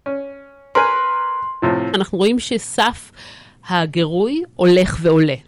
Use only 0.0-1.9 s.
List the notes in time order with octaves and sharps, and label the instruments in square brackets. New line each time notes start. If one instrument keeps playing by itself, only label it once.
[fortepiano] C#4
[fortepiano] A#4 B4 G#5 [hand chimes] C6
[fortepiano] A2 C3 F3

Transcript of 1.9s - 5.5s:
אנחנו רואים שסף הגירוי הולך ועולה.